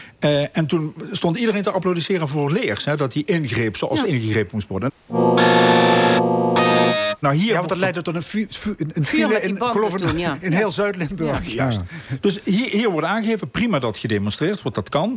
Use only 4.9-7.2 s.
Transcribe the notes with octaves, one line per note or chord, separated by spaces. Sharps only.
B2 F3 A#3
C#4 A4
G#2 D#5